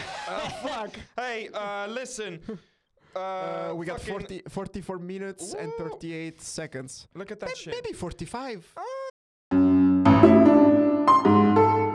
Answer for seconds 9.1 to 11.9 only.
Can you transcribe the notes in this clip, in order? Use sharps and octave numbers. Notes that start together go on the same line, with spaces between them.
F#2
A1
E4
D4
C6
G#2
A4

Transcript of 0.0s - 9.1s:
oh, fuck. hey, uh, listen. Uh, Uh, we got 40, 44 minutes and 38 seconds. Look at that shit. Maybe 45.